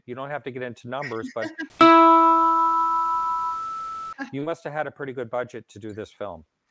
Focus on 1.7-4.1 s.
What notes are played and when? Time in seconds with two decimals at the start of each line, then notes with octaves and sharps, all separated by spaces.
1.81 E4 B5 E6